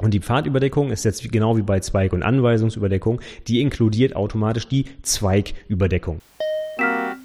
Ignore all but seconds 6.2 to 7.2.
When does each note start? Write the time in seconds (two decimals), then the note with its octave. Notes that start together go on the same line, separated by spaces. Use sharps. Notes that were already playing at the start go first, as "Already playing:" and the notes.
6.40 D#5
6.79 G3 A#3 C4 F#4 G4 F6 B6 E7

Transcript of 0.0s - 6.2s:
Und die Pfadüberdeckung ist jetzt genau wie bei Zweig- und Anweisungsüberdeckung, die inkludiert automatisch die Zweigüberdeckung.